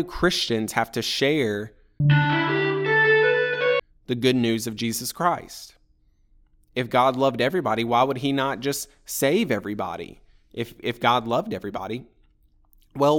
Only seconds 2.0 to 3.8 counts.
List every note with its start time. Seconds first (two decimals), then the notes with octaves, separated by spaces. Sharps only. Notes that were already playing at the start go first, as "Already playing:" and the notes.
Already playing: D3
2.11 D4
2.30 E4
2.49 G4
2.86 A4
3.05 A4
3.23 B4
3.53 B4
3.61 C#5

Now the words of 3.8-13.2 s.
the good news of Jesus Christ? If God loved everybody, why would he not just save everybody if, if God loved everybody? Well,